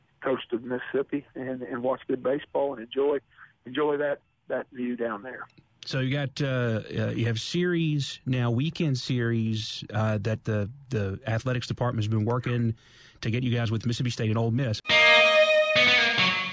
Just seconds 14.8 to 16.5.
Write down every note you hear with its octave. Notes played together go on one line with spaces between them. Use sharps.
A#3 D#5
B3
B3
A#3
F#3